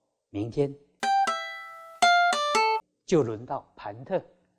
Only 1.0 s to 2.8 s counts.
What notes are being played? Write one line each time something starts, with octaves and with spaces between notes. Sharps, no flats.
G5
E5
F5
D5
A4